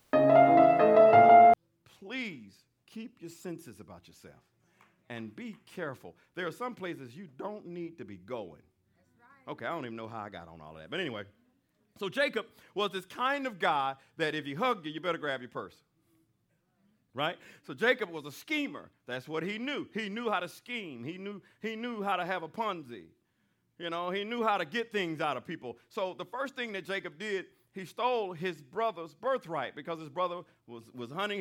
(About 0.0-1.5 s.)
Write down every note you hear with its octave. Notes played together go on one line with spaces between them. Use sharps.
C#3 D#5
E5
F5
E2
E5
A3 D#5
E5
A#2 F5
F5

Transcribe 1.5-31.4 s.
please keep your senses about yourself and be careful. There are some places you don't need to be going. Okay, I don't even know how I got on all of that, but anyway. So Jacob was this kind of guy that if he hugged you, you better grab your purse. Right? So Jacob was a schemer. That's what he knew. He knew how to scheme. He knew, he knew how to have a Ponzi. You know, he knew how to get things out of people. So the first thing that Jacob did he stole his brother's birthright because his brother was, was hunting.